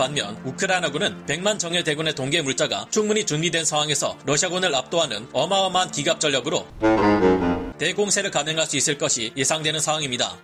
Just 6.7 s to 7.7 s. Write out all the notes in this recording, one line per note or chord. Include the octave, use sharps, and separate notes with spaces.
A2
G2
G#2
F#2
F2